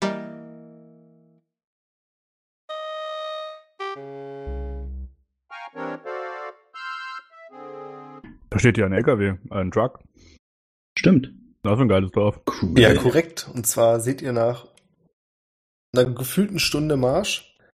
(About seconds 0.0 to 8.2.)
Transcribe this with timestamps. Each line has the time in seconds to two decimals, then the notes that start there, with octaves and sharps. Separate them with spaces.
0.02 E3 G3 A#3 D#5
2.70 D#5
3.80 G4
3.96 C#3
4.46 C2
5.51 F5 G5 G#5 A#5 C#6 F6
5.75 E3 G3 C4 D4 A#4 C#5
6.05 F#4 A4 C5 D5 F5
6.75 C6 E6 F6 G6
7.32 E5
7.51 D3 C4 G#4